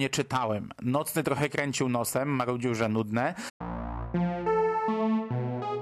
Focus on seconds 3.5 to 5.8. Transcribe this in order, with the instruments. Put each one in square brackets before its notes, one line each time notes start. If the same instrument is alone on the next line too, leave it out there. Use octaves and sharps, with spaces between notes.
[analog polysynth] A#1
F3
A4
A3
B2
G#4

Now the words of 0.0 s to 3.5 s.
nie czytałem. Nocny trochę kręcił nosem, marudził, że nudne.